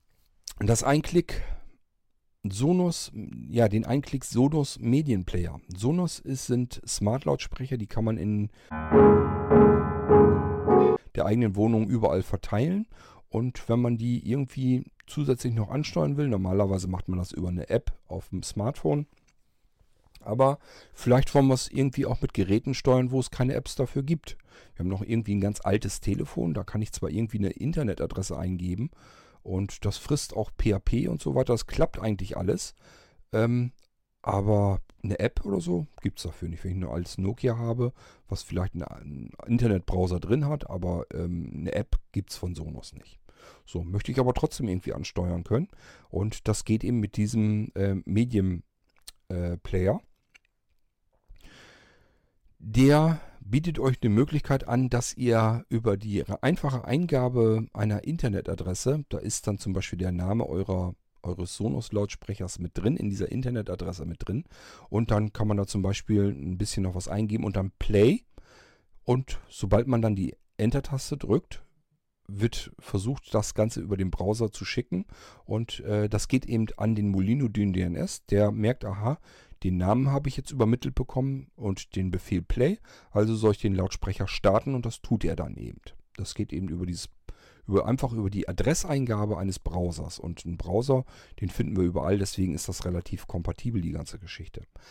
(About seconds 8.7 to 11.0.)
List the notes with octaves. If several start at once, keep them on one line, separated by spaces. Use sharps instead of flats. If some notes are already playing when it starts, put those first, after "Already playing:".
Already playing: D#2
D#2 C#3 G#3
D#2 C#3 G#3
D#2 C#3 G#3
C#3 G#3 B3 F#4 A4